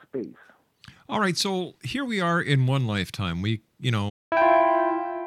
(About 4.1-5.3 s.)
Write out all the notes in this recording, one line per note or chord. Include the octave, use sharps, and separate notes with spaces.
E4 F4 G5